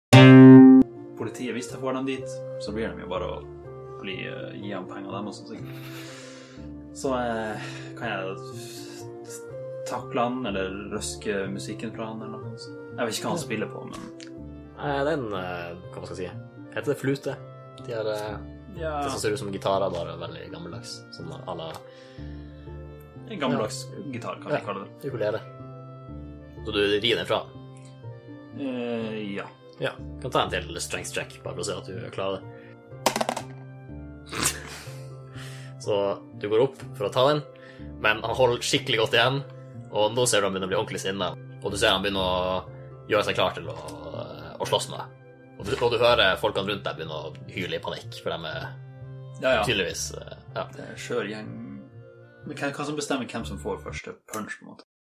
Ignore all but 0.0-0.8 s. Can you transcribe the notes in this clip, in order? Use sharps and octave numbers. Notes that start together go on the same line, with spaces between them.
C3